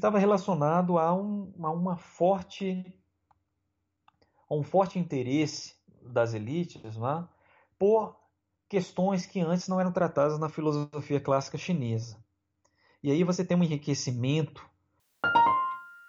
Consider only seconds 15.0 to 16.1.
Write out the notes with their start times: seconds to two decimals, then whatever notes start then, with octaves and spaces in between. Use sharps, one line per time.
15.24 F6
15.35 A#5
15.46 C6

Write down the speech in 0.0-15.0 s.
estava relacionado a, um, a uma forte, a um forte interesse das elites né, por questões que antes não eram tratadas na filosofia clássica chinesa. E aí você tem um enriquecimento